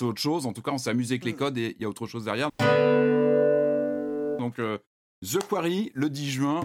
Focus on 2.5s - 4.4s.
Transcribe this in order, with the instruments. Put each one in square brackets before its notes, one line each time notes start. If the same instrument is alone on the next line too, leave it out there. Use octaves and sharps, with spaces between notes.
[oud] D3 B3 B4